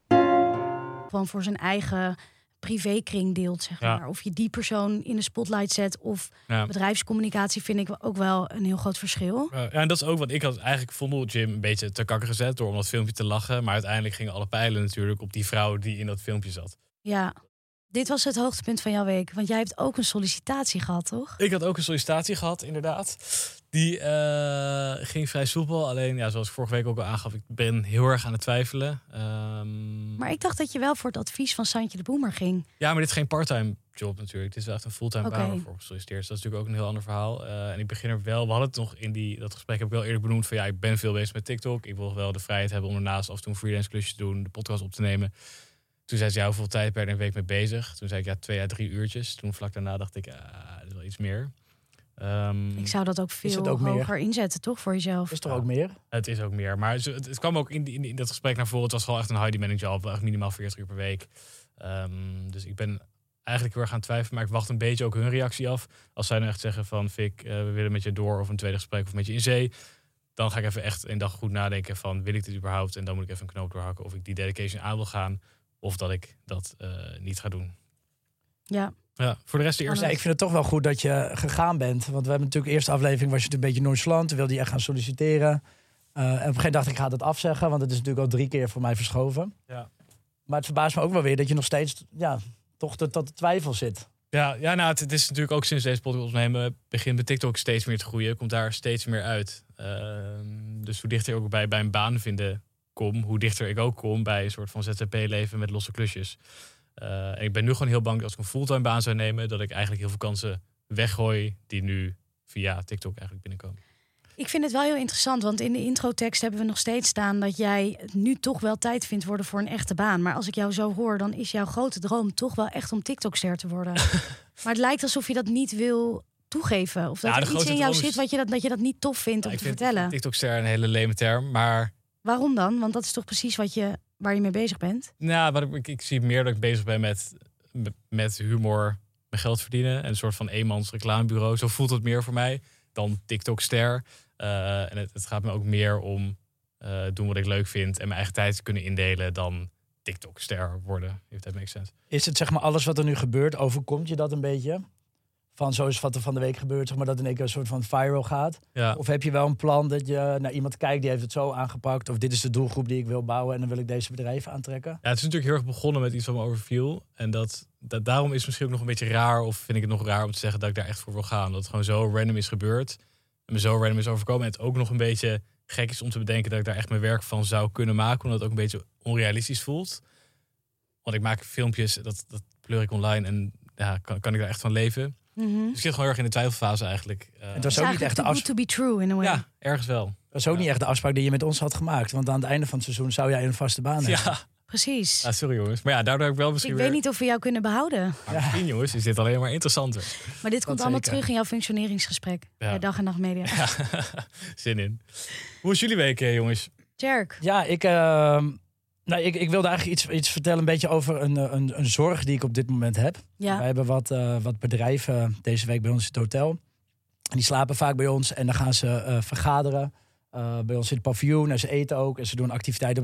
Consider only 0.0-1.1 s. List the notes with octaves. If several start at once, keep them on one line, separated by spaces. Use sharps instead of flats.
F2 C#4 F4
C3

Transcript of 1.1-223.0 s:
gewoon voor zijn eigen privékring deelt, zeg Ja. maar. Of je die persoon in de spotlight zet of Ja. bedrijfscommunicatie vind ik ook wel een heel groot verschil. Ja, en dat is ook wat ik had eigenlijk Vondel Jim een beetje te kakker gezet door om dat filmpje te lachen. Maar uiteindelijk gingen alle pijlen natuurlijk op die vrouw die in dat filmpje zat. Ja. Dit was het hoogtepunt van jouw week, want jij hebt ook een sollicitatie gehad, toch? Ik had ook een sollicitatie gehad, inderdaad. Die eh, ging vrij soepel. Alleen, ja, zoals ik vorige week ook al aangaf, ik ben heel erg aan het twijfelen. Ehm, Maar ik dacht dat je wel voor het advies van Santje de Boemer ging. Ja, maar dit is geen parttime job natuurlijk. Dit is wel echt een fulltime Oké. baan ik gesolliciteerd. Dus dat is natuurlijk ook een heel ander verhaal. Eh, en ik begin er wel, we hadden het nog in die, dat gesprek heb ik wel eerlijk benoemd van ja, ik ben veel bezig met TikTok. Ik wil wel de vrijheid hebben om ernaast af en toe een freelance klusje te doen, de podcast op te nemen. Toen zei ze, ja, hoeveel tijd ben je er een week mee bezig? Toen zei ik, ja, twee à drie uurtjes. Toen vlak daarna dacht ik, ah, dat is wel iets meer. Ehm, Ik zou dat ook veel ook meer? hoger inzetten, toch, voor jezelf? Is er ook meer? het is ook meer. Maar het, het kwam ook in, in, dat gesprek naar voren. Het was gewoon echt een high demanding job. Echt minimaal 40 uur per week. Ehm, dus ik ben eigenlijk heel erg gaan twijfelen. Maar ik wacht een beetje ook hun reactie af. Als zij nou echt zeggen van... Fik, eh, we willen met je door of een tweede gesprek of met je in zee. Dan ga ik even echt een dag goed nadenken van... wil ik dit überhaupt? En dan moet ik even een knoop doorhakken of ik die dedication aan wil gaan. Of dat ik dat eh, niet ga doen. Ja. Ja, voor de rest de eerste... Ja, ik vind het toch wel goed dat je gegaan bent. Want we hebben natuurlijk de eerste aflevering was je een beetje nonchalant. Toen wilde je echt gaan solliciteren. Eh, en op een gegeven moment dacht ik, ik ga dat afzeggen. Want het is natuurlijk al drie keer voor mij verschoven. Ja. Maar het verbaast me ook wel weer dat je nog steeds ja, toch tot, tot de twijfel zit. Ja, ja nou, het, het is natuurlijk ook sinds deze podcast opnemen... begint bij TikTok steeds meer te groeien. Komt daar steeds meer uit. Ehm, dus hoe dichter ik ook bij, bij een baan vinden kom... hoe dichter ik ook kom bij een soort van ZZP-leven met losse klusjes. Eh, en ik ben nu gewoon heel bang dat als ik een fulltime baan zou nemen... dat ik eigenlijk heel veel kansen weggooi... die nu via TikTok eigenlijk binnenkomen. Ik vind het wel heel interessant, want in de introtekst hebben we nog steeds staan dat jij nu toch wel tijd vindt worden voor een echte baan. Maar als ik jou zo hoor, dan is jouw grote droom toch wel echt om TikTokster te worden. maar het lijkt alsof je dat niet wil toegeven. Of dat Ja, er iets in jou zit wat je dat, dat je dat niet tof vindt om ik te vind vertellen. TikTokster een hele leme term, maar... Waarom dan? Want dat is toch precies wat je, waar je mee bezig bent? Nou, wat ik, ik zie meer dat ik bezig ben met, met humor, mijn geld verdienen. En een soort van eenmans reclamebureau. Zo voelt het meer voor mij. dan TikTok-ster. Eh, en het, het gaat me ook meer om eh, doen wat ik leuk vind en mijn eigen tijd kunnen indelen dan TikTok-ster worden. If that makes sense. Is het zeg maar alles wat er nu gebeurt, overkomt je dat een beetje? Van zoals wat er van de week gebeurt, zeg maar dat in één keer een soort van viral gaat? Ja. Of heb je wel een plan dat je naar iemand kijkt die heeft het zo aangepakt? Of dit is de doelgroep die ik wil bouwen en dan wil ik deze bedrijven aantrekken? Ja, het is natuurlijk heel erg begonnen met iets van me overviel. En dat, dat, daarom is het misschien ook nog een beetje raar, of vind ik het nog raar om te zeggen dat ik daar echt voor wil gaan. Dat het gewoon zo random is gebeurd. En me zo random is overkomen. En het ook nog een beetje gek is om te bedenken dat ik daar echt mijn werk van zou kunnen maken. Omdat het ook een beetje onrealistisch voelt. Want ik maak filmpjes, dat, dat pleur ik online en ja, kan, kan ik daar echt van leven. Dus ik zit gewoon heel erg in de twijfelfase eigenlijk. Eh, Het was ook niet echt de afspraak. to be true in a way. ja, ergens wel. Dat was ook niet echt de afspraak die je met ons had gemaakt. Want aan het einde van het seizoen zou jij een vaste baan hebben. Ja, Precies. ja, sorry jongens. Maar ja, daardoor heb ik wel misschien ik weer... weet niet of we jou kunnen behouden. Maar misschien jongens, is dit alleen maar interessanter. Maar dit komt allemaal zeker. terug in jouw functioneringsgesprek. Bij Dag en Nacht Media. Ja, zin in. Hoe is jullie week, eh, jongens? Jerk. Ja, ik, ehm, nou, ik, ik wilde eigenlijk iets, iets vertellen een beetje over een, eh, een, een zorg die ik op dit moment heb. Ja. Wij hebben wat, eh, wat bedrijven deze week bij ons in het hotel. En die slapen vaak bij ons en dan gaan ze eh, vergaderen. eh, bij ons in het paviljoen en ze eten ook en ze doen activiteiten op